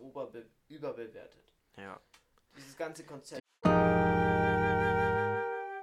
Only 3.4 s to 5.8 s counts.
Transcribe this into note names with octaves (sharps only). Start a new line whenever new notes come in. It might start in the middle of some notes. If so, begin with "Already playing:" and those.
E1 E2 G#2 F3 D#4 G4 A#4 G5